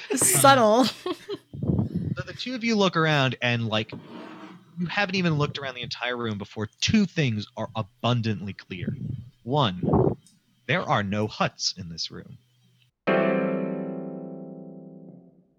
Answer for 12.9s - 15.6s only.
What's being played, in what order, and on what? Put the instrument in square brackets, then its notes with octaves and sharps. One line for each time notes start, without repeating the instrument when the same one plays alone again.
[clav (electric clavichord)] E3 F#3 G3 A3 C4